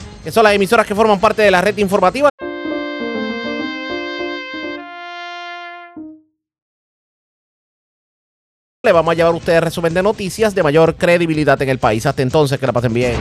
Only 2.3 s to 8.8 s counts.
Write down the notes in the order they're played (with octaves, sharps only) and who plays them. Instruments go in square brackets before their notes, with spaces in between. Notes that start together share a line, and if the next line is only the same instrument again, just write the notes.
[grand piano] D4 F4 [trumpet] C5
[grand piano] D#4
D4 F4
A#3 D4
A3 C4
A#3
A#3 D4
C4 D#4
D4 F4
D4 F4
D#4
D4 F4
[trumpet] F4
[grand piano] D#4